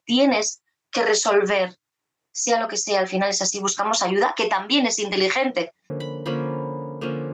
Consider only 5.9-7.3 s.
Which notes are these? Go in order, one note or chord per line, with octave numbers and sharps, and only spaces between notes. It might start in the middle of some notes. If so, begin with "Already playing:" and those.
Already playing: D3 F3 A#3 C#4
B5
D3 F3 A#3 C#4 B5
D3 F3 A#3 C#4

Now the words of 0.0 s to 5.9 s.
tienes que resolver. Sea lo que sea, al final es así, buscamos ayuda, que también es inteligente.